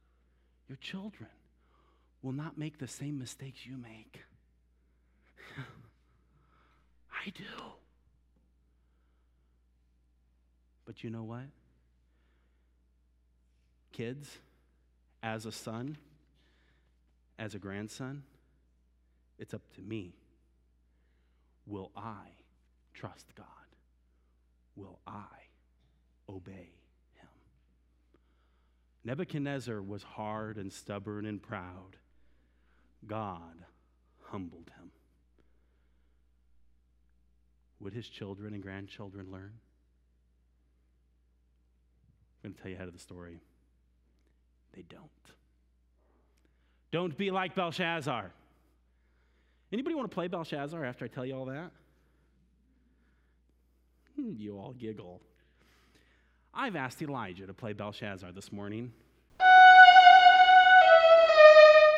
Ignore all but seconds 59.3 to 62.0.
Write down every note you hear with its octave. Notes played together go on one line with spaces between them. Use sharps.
F#5
F#5
E5
D#5